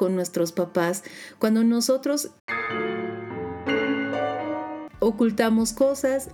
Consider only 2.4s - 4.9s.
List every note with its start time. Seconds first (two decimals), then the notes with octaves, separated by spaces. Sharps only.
2.48 D#6 G#6 A6 C7 C#7
2.69 A2 F#3 F4 F#7
3.30 F2
3.66 A2 C#4 A4 F#6 C7 F7
4.11 C5 D5 F#5
4.39 D#4 D5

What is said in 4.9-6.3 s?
ocultamos cosas,